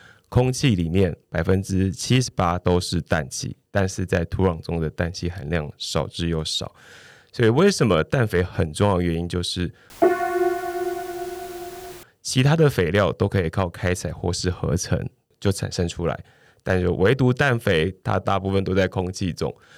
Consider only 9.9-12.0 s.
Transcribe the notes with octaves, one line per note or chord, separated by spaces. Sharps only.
F4 F#4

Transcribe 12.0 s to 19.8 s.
其他的肥料都可以靠开采或是合成就产生出来。但是唯独氮肥，它大部分都在空气中，